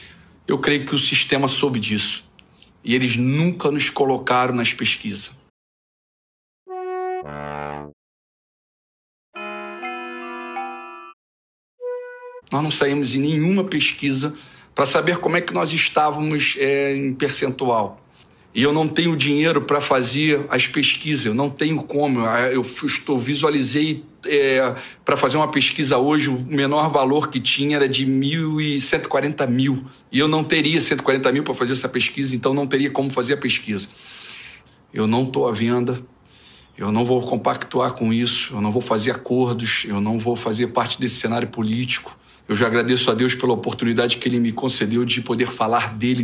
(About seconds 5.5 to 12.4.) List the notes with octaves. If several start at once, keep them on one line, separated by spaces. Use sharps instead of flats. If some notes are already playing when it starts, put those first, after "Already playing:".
F#4
D2
G#3 E4 F4 E6 D#7
B3 F#5 E6 C7 D#7
D6
G5
B4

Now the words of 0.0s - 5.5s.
Eu creio que o sistema soube disso. E eles nunca nos colocaram nas pesquisas.